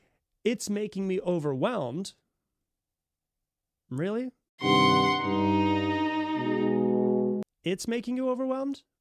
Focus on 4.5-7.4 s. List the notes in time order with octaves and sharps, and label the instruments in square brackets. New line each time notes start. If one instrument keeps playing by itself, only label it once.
[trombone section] G2 C3 D#3 [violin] F#5 C6
[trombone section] G2 [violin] D#4
[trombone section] B2 G#3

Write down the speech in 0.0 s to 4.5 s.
it's making me overwhelmed, really?